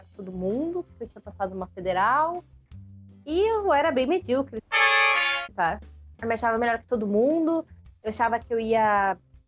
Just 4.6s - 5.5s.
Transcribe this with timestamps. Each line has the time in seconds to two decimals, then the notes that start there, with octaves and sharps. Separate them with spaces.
4.72 G#4 A4 C#5 D5
5.14 C#4 F4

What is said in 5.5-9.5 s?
tá? Eu me achava melhor que todo mundo, eu achava que eu ia